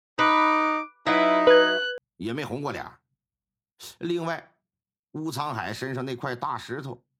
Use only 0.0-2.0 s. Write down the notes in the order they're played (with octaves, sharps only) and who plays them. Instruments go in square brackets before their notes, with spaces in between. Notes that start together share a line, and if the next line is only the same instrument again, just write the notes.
[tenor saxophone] D#4 [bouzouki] B4 [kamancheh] D6
[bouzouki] F#3 E5 [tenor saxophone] D#4 [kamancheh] E4 B4
[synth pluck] B4 G#6 [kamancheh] F#6